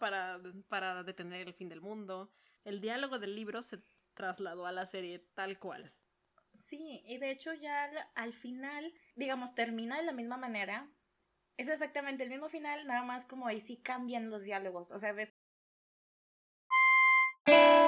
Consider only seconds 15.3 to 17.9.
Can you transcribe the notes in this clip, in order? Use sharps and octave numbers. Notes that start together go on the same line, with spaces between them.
C6
D4 E4 G#5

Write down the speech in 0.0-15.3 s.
para, para detener el fin del mundo. El diálogo del libro se trasladó a la serie tal cual. Sí, y de hecho ya al, final, digamos, termina de la misma manera. Es exactamente el mismo final, nada más como ahí sí cambian los diálogos. O sea, ves